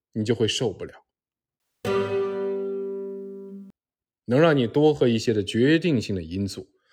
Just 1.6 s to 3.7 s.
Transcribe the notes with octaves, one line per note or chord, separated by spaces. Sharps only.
G3 B3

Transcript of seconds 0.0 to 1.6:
你就会受不了。